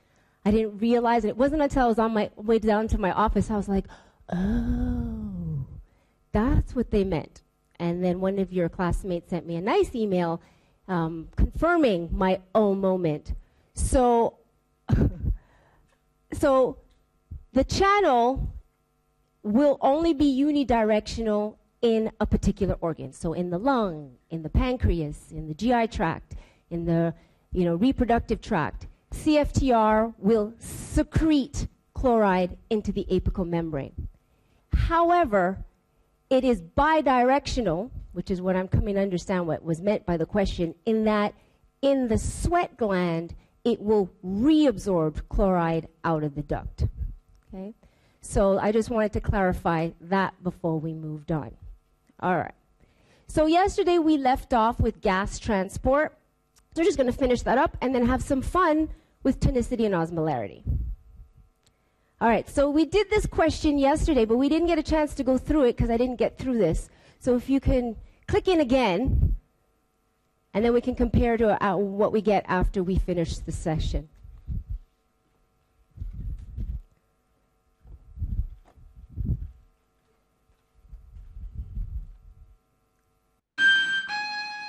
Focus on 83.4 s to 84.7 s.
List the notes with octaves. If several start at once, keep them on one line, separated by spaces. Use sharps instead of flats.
G6
G#5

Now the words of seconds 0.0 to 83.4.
I didn't realize it. It wasn't until I was on my way down to my office, I was like, oh, that's what they meant. And then one of your classmates sent me a nice email um, confirming my oh moment. So, so the channel will only be unidirectional in a particular organ. So in the lung, in the pancreas, in the GI tract, in the you know, reproductive tract, CFTR will secrete chloride into the apical membrane. However, it is bidirectional, which is what I'm coming to understand what was meant by the question, in that in the sweat gland, it will reabsorb chloride out of the duct. Okay? So I just wanted to clarify that before we moved on. All right. So yesterday we left off with gas transport. So we're just going to finish that up and then have some fun with tonicity and osmolarity. All right, so we did this question yesterday, but we didn't get a chance to go through it because I didn't get through this. So if you can click in again, and then we can compare to uh, what we get after we finish the session.